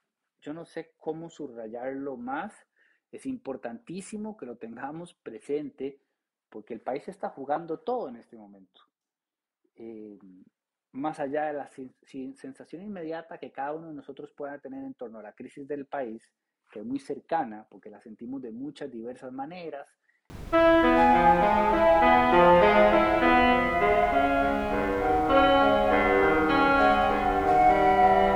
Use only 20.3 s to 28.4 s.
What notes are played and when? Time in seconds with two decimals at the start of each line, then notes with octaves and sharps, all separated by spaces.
20.53 E4
20.83 B3
20.97 G#5
21.13 F3
21.42 G#3 A5
21.73 E4
21.86 G#5
22.02 B3
22.32 F3 A5
22.61 G#3
22.67 F5
22.77 G5
22.81 F#5
22.92 E4
23.21 B3 F5
23.52 F3
23.80 G#3
24.11 C#4
24.41 G#3
24.71 G2
25.00 D#3 F#5
25.29 C#4
25.60 G#3
25.90 G2
26.20 D#3
26.49 C#4
26.79 G#3 F#5
27.02 G5
27.08 G2
27.23 F#5
27.39 D#3
27.46 F#5
27.69 G3
27.98 E3